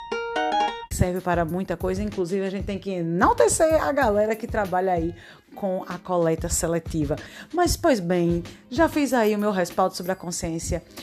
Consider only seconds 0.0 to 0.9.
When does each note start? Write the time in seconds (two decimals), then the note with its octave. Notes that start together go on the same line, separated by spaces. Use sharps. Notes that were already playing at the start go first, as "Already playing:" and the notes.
Already playing: A#5
0.12 A#4
0.36 D#4 F#5
0.52 G#5
0.60 A#4
0.68 A#5